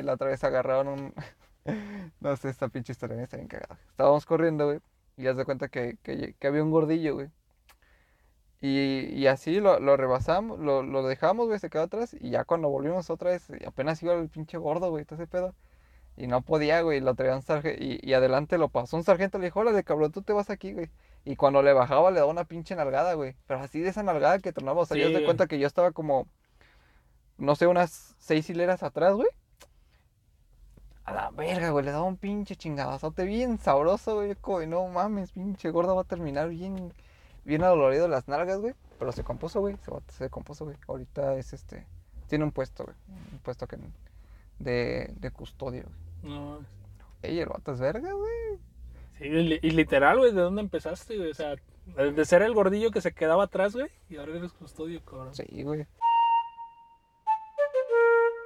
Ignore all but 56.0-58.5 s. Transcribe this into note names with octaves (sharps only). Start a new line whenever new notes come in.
A#5
A5
D5
C5
A#4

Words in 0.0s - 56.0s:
La otra vez agarraron un. no sé, esta pinche historia está bien cagada. Estábamos corriendo, güey, y haz de cuenta que, que, había un gordillo, güey. Y, y así lo, lo rebasamos, lo, lo dejamos, güey, se quedó atrás. Y ya cuando volvimos otra vez, apenas iba el pinche gordo, güey, todo ese pedo. Y no podía, güey, lo traía un sargento. Y, y, adelante lo pasó un sargento, le dijo, hola, de cabrón, tú te vas aquí, güey. Y cuando le bajaba, le daba una pinche nalgada, güey. Pero así de esa nalgada que tronaba. O sea, ya de cuenta que yo estaba como, no sé, unas seis hileras atrás, güey. A la verga, güey, le daba un pinche chingadazote bien sabroso, güey. Como, no mames, pinche gordo va a terminar bien, bien adolorido las nalgas, güey. Pero se compuso, güey, se, se compuso, güey. Ahorita es este, tiene un puesto, güey. Un puesto que, de, de custodio, güey. No. Ey, el vato es verga, güey. Sí, y literal, güey, ¿de dónde empezaste, güey? O sea, de ser el gordillo que se quedaba atrás, güey, y ahora eres custodio, cabrón. Sí, güey.